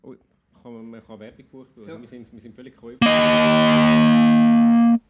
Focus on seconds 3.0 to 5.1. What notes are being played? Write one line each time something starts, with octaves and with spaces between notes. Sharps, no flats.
A#3 D#5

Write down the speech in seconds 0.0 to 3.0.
Oh, kann man, man kann Werbung buchen. Ja. Wir, sind, wir sind völlig käuflich.